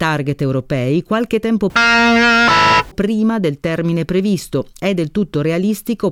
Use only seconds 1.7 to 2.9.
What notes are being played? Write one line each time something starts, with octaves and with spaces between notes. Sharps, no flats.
A#3
A4 B4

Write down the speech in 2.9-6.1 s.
prima del termine previsto. È del tutto realistico